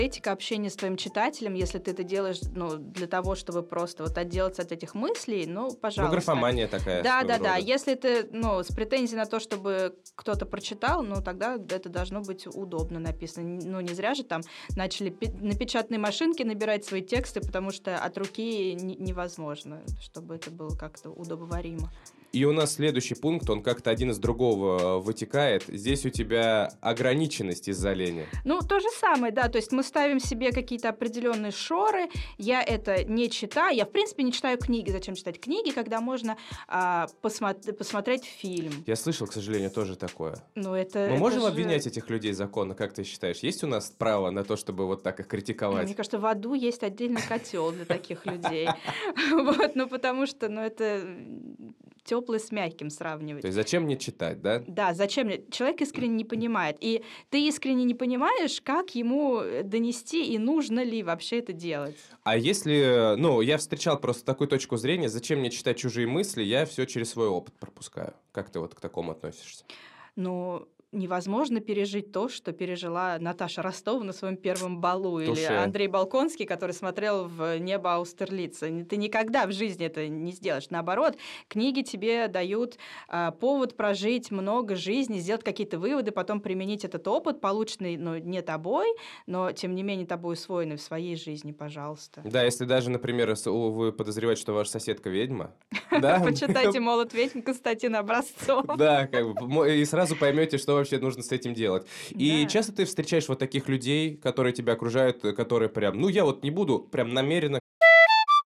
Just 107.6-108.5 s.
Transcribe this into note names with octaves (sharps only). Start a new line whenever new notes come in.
E5
A5
D6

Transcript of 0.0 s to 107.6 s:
этика общения с твоим читателем, если ты это делаешь, ну, для того, чтобы просто вот отделаться от этих мыслей, ну, пожалуйста. Ну, графомания такая. Да, да, рода. да. Если ты, ну, с претензией на то, чтобы кто-то прочитал, ну, тогда это должно быть удобно написано. Ну, не зря же там начали на печатной машинке набирать свои тексты, потому что от руки невозможно, чтобы это было как-то удобоваримо. И у нас следующий пункт, он как-то один из другого э, вытекает. Здесь у тебя ограниченность из-за лени. Ну, то же самое, да. То есть мы ставим себе какие-то определенные шоры. Я это не читаю. Я, в принципе, не читаю книги. Зачем читать книги, когда можно а, посмотри, посмотреть фильм? Я слышал, к сожалению, тоже такое. Ну, это... Мы это можем же... обвинять этих людей законно, как ты считаешь? Есть у нас право на то, чтобы вот так их критиковать? Мне кажется, в аду есть отдельный котел для таких людей. Вот, ну потому что, ну это теплый с мягким сравнивать. То есть зачем мне читать, да? Да, зачем мне? Человек искренне не понимает. И ты искренне не понимаешь, как ему донести и нужно ли вообще это делать. А если, ну, я встречал просто такую точку зрения, зачем мне читать чужие мысли, я все через свой опыт пропускаю. Как ты вот к такому относишься? Ну, невозможно пережить то, что пережила Наташа Ростова на своем первом балу, Туше. или Андрей Балконский, который смотрел в небо Аустерлица. Ты никогда в жизни это не сделаешь. Наоборот, книги тебе дают а, повод прожить много жизней, сделать какие-то выводы, потом применить этот опыт, полученный ну, не тобой, но тем не менее тобой усвоенный в своей жизни, пожалуйста. Да, если даже, например, вы подозреваете, что ваша соседка ведьма, да? Почитайте «Молот ведьм» Константина Образцова. Да, как бы, и сразу поймете, что вообще нужно с этим делать. И да. часто ты встречаешь вот таких людей, которые тебя окружают, которые прям, ну я вот не буду прям намеренно